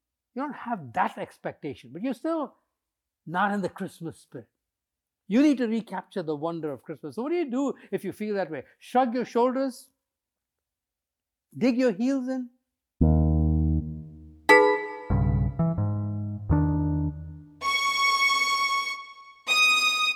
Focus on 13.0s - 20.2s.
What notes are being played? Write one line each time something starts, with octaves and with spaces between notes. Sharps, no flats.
D#2
D#4 G#4 B4 B5
B1 G2 C#3
E3
G#2
E2 D#3 D4
C#6
D#6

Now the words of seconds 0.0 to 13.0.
you don't have that expectation, but you're still not in the Christmas spirit. You need to recapture the wonder of Christmas. So, what do you do if you feel that way? Shrug your shoulders? Dig your heels in,